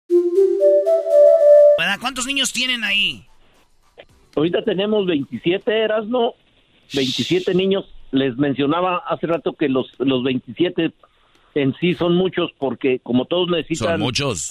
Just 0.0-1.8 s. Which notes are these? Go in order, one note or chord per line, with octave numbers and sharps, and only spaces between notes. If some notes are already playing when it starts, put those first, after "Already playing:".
F4
G4
D5
E5
D5
E5
D5